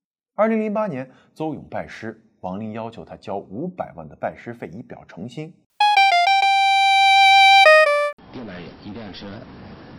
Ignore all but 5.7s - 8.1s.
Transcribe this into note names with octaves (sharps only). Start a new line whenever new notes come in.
G#5
G5
F5
G5
G5
D#5
D5